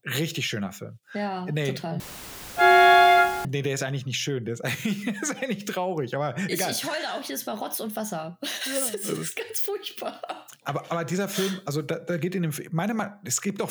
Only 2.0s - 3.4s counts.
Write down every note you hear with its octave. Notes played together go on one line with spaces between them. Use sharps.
F#4 F5 G#5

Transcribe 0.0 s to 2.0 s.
richtig schöner Film. Ja, nee, total.